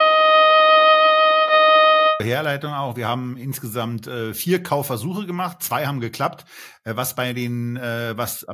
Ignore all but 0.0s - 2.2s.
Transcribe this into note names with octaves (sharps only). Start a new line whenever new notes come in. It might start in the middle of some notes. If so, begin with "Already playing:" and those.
Already playing: D#5
D#5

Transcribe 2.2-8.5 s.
Herleitung auch. Wir haben insgesamt äh, vier Kaufversuche gemacht, zwei haben geklappt, äh, was bei den, äh, was